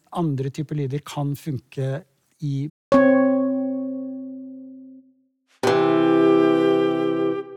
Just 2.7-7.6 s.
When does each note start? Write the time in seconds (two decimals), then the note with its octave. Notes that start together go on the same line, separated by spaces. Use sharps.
2.92 C4 C#5
5.63 C3 E3 G4